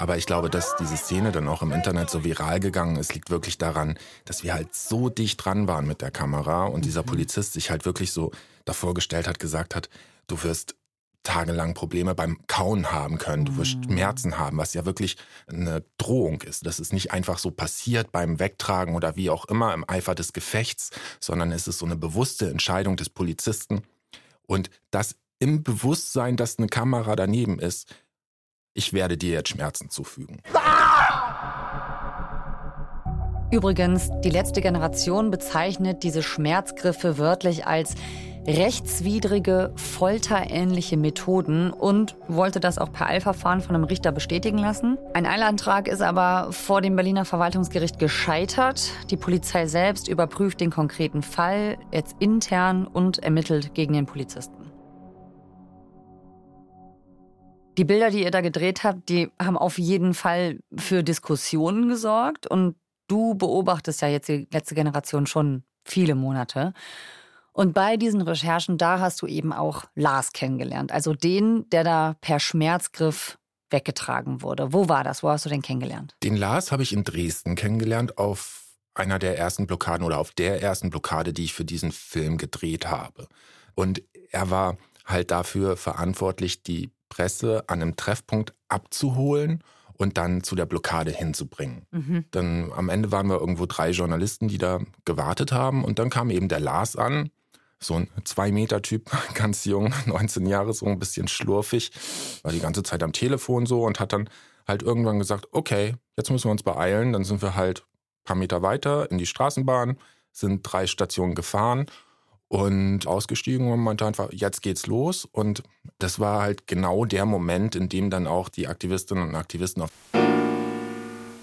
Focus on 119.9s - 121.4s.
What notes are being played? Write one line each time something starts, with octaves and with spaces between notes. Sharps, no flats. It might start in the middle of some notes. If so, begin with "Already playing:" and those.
A2 E3 A#3 D4 F4 F#4